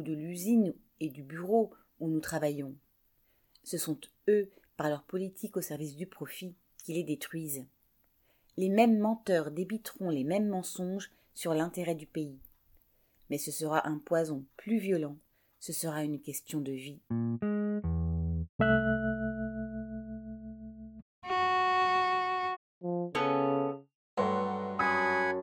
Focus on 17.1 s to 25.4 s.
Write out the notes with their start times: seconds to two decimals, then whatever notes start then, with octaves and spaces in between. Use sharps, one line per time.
17.11 A#2
17.42 G#3
17.84 E2
18.59 C2 A3 E5 F#6
21.26 F#4
22.83 F3
23.15 C#3 B3 C#4 A4
24.18 G2 F#3 A3 B4 F#5 C6
24.79 F#2 F#5 G#5 A5 B5 D#6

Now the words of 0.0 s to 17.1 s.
de l'usine et du bureau où nous travaillons. Ce sont eux, par leur politique au service du profit, qui les détruisent les mêmes menteurs débiteront les mêmes mensonges sur l'intérêt du pays. Mais ce sera un poison plus violent, ce sera une question de vie